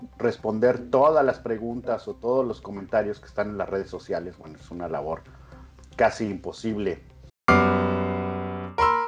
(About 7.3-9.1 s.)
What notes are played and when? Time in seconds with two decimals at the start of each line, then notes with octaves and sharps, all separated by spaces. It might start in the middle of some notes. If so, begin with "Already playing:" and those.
7.48 F#2 G3 B3 D6 F6 C7
8.78 A#4 B5 C6 E6